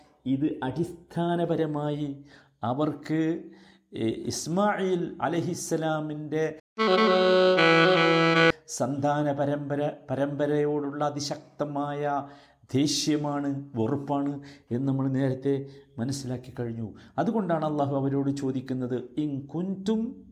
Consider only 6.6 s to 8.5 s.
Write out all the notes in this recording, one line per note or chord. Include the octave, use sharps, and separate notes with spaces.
A3
F#3
A3
F#3
E3
F#3
E3
E3